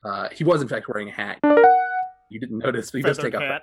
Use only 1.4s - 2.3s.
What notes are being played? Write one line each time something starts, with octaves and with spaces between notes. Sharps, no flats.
D4
D5
A#4
F#5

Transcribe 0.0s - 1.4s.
Uh, he was in fact wearing a hat.